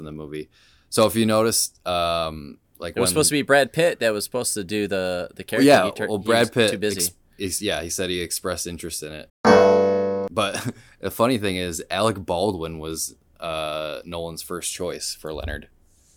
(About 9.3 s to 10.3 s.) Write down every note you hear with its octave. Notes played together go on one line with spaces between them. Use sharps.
G2 A3 F#4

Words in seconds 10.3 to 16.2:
But the funny thing is, Alec Baldwin was uh, Nolan's first choice for Leonard,